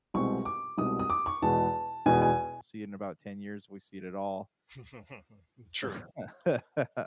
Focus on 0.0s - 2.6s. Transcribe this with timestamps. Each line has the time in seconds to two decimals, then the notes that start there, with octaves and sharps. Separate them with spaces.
0.14 C2 B2 G#3 C4 C#6
0.45 D6
0.78 C2 B2 G#3 C4 D#6
0.99 D#6
1.10 D6
1.26 C#6
1.42 E2 B2 G#3 B3 A5
2.06 E2 B2 G#3 B3 G#5
2.22 G#5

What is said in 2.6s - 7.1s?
see it in about 10 years if we see it at all. True.